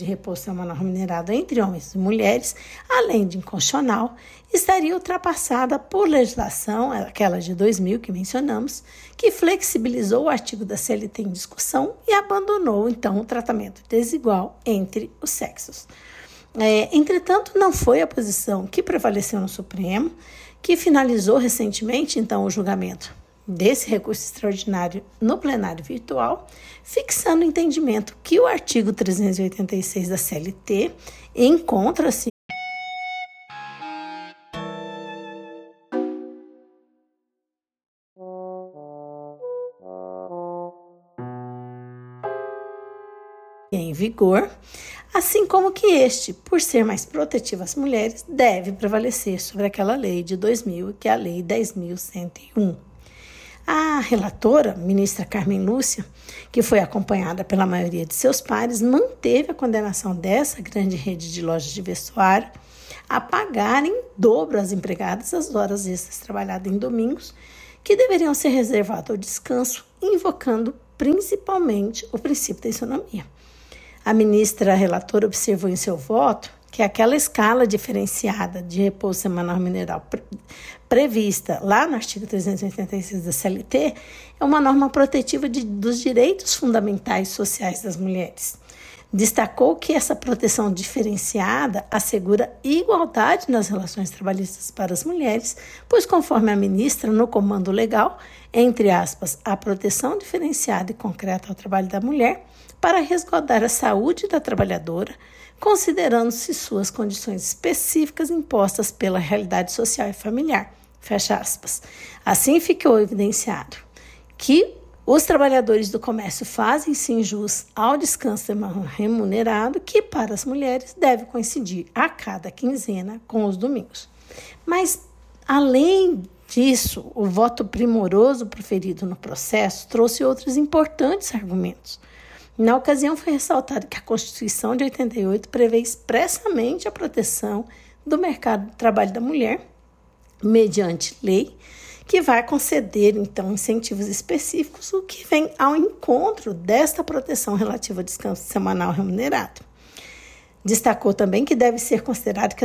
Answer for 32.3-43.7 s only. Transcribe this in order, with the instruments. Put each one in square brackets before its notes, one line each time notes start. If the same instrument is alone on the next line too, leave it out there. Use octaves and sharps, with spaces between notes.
[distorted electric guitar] F#5
[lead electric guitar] C#2 [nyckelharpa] G#5
[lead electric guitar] F3 [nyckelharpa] D#4 [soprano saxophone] G#5
[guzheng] E3 C#5 [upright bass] G3 [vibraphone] E4 A#4 D5 [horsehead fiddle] A5
[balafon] B3 D#4 F#4 C5 F#5
[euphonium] F#3
D3
B4
F#2
F3
[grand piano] B2
G4 G#4 C5 E5